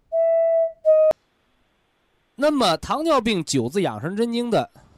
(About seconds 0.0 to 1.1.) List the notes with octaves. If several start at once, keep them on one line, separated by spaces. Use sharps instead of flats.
E5
D#5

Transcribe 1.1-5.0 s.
那么，糖尿病九字养生真经的